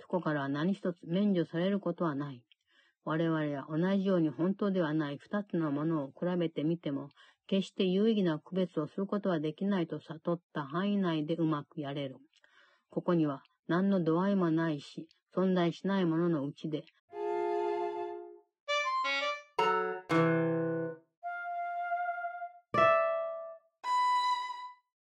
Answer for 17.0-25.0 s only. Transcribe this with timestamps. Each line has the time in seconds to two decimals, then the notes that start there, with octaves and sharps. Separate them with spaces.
17.13 F4 G#4 F5 A5
18.69 D5
18.85 C6
19.04 C#4
19.21 D5
19.59 F#3 A4 A#5
20.09 C3 E3
21.23 F5
22.74 D5 E5
23.84 B5